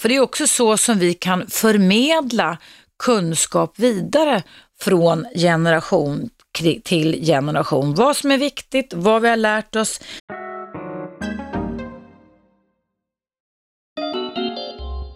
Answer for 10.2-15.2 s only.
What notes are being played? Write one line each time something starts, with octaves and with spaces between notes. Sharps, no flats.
G#3 F#4 E5
D#3 F3 F#3 D4
D#2 G#3 G6 G#6 B6 E7
C#4
A1 F#2 G3 A#3 D#4 G4
C5
D4 D#5 F5
B3 F#4 A4
A#3 C4 F#4 G#4 F5
C5 D5
C2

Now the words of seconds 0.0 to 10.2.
För det är också så som vi kan förmedla kunskap vidare från generation till generation. Vad som är viktigt, vad vi har lärt oss,